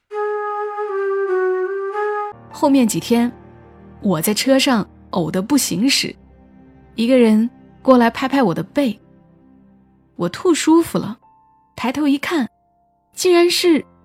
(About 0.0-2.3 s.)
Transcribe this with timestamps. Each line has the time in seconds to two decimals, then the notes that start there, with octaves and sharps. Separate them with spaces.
0.11 G#4
0.88 G4
1.27 F#4
1.66 G4
1.92 G#4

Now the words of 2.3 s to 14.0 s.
后面几天，我在车上呕得不行时，一个人过来拍拍我的背。我吐舒服了，抬头一看，竟然是